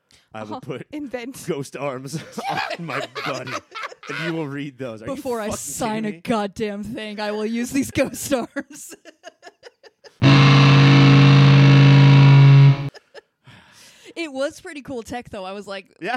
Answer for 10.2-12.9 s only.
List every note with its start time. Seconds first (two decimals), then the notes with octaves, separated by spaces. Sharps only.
10.23 C#3 E4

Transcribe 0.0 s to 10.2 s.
I will I'll put invent. ghost arms on my body, and you will read those." Are Before I sign a goddamn thing, I will use these ghost arms.